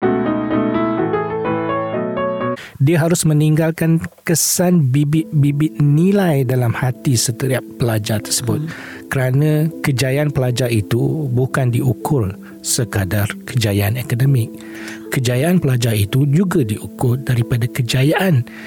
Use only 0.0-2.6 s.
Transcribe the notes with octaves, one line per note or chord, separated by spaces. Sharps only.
C#2 B2 A3 F#4
D#4
C#2 B2 A3 D#4
E4
A2 E3 A3 F#4
G#4
A4
A2 E3 A3 B4
C#5
B2 F#3 A3 D#5
C#5
B2 C#5